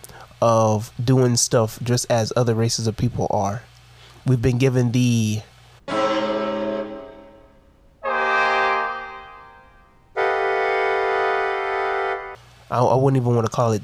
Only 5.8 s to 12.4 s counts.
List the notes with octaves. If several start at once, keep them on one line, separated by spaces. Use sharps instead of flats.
G#2 C3 C#4
A#3 G4 C5 D#5 G#5 D6
G4 A4 B4 D#5 F5 F#5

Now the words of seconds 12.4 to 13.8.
I, I wouldn't even want to call it